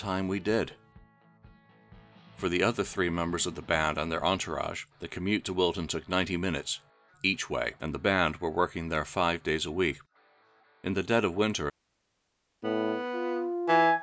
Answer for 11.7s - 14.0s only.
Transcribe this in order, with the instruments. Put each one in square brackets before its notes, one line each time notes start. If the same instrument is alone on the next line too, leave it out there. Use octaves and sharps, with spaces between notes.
[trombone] A2 [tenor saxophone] B3
[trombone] F4
[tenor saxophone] E3 [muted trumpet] G#5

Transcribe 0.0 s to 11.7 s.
time we did. For the other three members of the band and their entourage, the commute to Wilton took 90 minutes each way, and the band were working there five days a week. In the dead of winter,